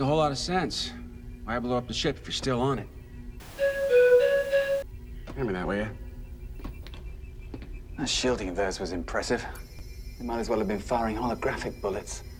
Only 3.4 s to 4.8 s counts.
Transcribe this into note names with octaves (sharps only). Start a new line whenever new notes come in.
C#5
B4
C#5
C#5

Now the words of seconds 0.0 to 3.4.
a whole lot of sense. Why blow up the ship if you're still on it?